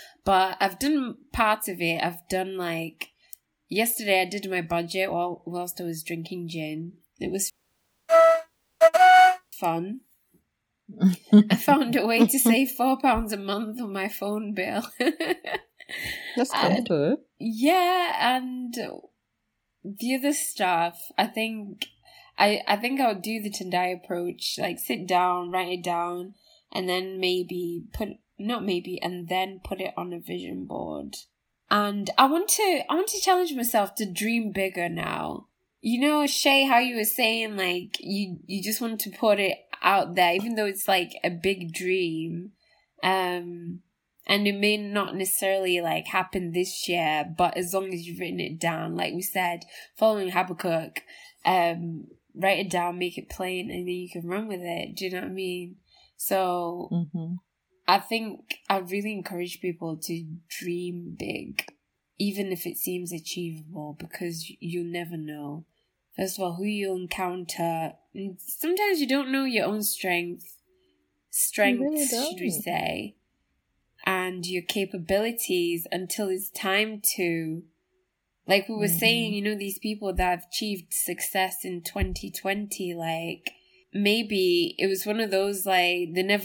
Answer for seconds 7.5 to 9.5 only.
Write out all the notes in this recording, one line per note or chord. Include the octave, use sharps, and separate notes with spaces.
E5
E5
E5
F#5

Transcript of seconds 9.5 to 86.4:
fun. I found a way to save four pounds a month on my phone bill. That's good. good. Yeah, and the other stuff, I think I I think I'll do the Tendai approach, like sit down, write it down, and then maybe put not maybe, and then put it on a vision board. And I want to I want to challenge myself to dream bigger now. You know, Shay, how you were saying like you you just want to put it out there, even though it's like a big dream. Um, and it may not necessarily like happen this year, but as long as you've written it down, like we said, following Habakkuk, um, write it down, make it plain, and then you can run with it. Do you know what I mean? So, mm-hmm. I think I really encourage people to dream big, even if it seems achievable, because you'll never know first of all, who you encounter. And sometimes you don't know your own strength, strengths, really should we say, and your capabilities until it's time to. Like we were mm-hmm. saying, you know, these people that have achieved success in 2020, like, maybe it was one of those, like, they never